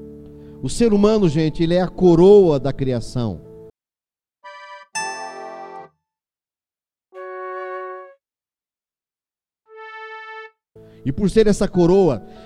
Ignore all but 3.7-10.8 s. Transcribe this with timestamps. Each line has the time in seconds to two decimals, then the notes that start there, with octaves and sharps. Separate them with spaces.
4.44 D5 B5 G6
4.95 F2 A3 G4 A5
7.15 F#4 C#5
9.68 A4